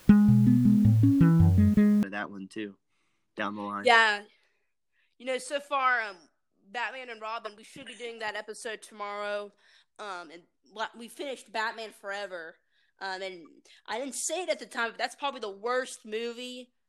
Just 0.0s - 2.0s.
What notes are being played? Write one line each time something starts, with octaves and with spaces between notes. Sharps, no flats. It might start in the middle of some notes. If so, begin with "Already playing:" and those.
G#3
B2
B3
G#3
A2
C#4
E3
F#2
G#3
G#3